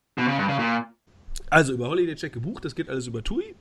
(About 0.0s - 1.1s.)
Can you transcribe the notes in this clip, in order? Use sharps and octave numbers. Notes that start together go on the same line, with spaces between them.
B2
C#3
G2
C#3
A#2